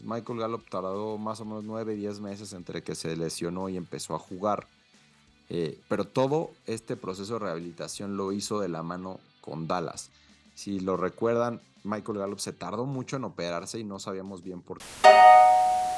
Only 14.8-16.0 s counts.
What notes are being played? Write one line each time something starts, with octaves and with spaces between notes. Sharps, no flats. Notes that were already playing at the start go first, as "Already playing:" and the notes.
D#5 F#5 A#5 D#6